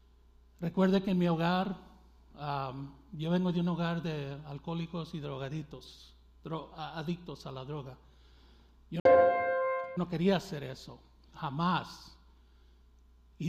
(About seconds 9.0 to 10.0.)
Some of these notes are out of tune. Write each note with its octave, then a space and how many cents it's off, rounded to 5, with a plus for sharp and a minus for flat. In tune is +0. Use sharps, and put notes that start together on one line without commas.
C5 +0 F5 +0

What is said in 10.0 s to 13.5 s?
no quería hacer eso, jamás. Y